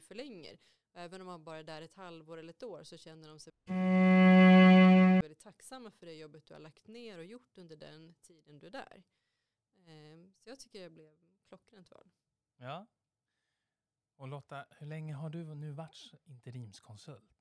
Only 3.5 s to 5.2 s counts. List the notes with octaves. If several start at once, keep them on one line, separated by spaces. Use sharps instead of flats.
F#3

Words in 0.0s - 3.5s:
förlänger. Även om man bara är där ett halvår eller ett år så känner de sig